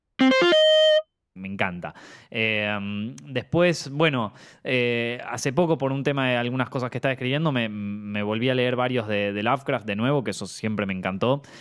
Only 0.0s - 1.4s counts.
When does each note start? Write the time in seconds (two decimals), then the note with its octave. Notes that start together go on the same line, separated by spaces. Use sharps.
0.21 C4
0.31 C5
0.42 F4
0.52 D#5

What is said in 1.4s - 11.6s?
encanta. Eh, después, bueno, eh, hace poco por un tema de algunas cosas que estaba escribiendo, me, me volví a leer varios de, de Lovecraft de nuevo, que eso siempre me encantó.